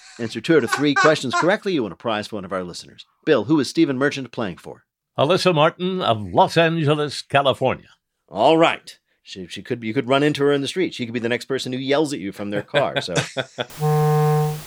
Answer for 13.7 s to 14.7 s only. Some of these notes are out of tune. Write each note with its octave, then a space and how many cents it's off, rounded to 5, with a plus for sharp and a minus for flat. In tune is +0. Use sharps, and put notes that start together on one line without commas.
D#3 -45